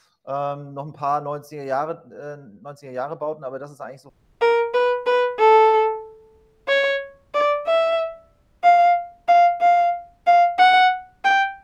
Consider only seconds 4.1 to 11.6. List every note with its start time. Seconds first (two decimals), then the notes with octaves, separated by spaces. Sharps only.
4.42 A#4
4.74 B4
5.06 B4
5.39 A4
6.68 C#5
7.34 D5
7.67 E5
8.64 F5
9.28 F5
9.61 F5
10.27 F5
10.58 F#5
11.24 G5